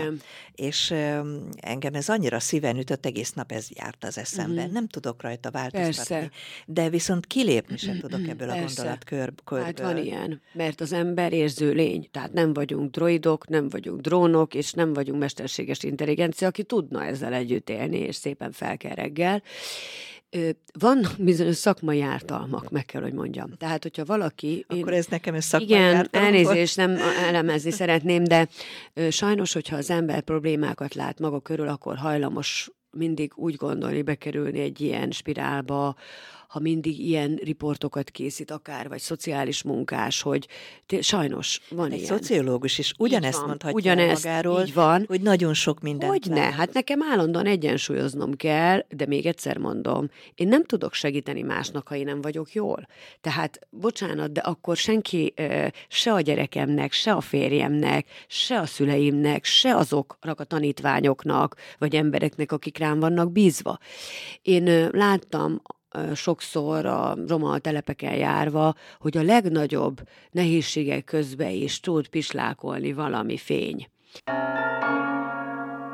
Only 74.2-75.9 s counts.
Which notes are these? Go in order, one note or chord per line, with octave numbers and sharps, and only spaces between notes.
C3 C#4
A#4 A5
C#3 A#3 C#4 C#6